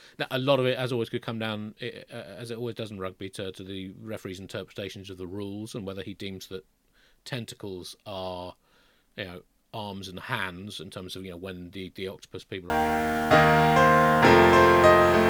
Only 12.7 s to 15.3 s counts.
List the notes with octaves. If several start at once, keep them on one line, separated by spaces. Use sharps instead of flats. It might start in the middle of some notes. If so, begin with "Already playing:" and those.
Already playing: D#2 D#3 A#3 G5
D#2 D#3 A#3 D#5
C5
F2 C3 F3 A3 A#4
C5
D#5
A3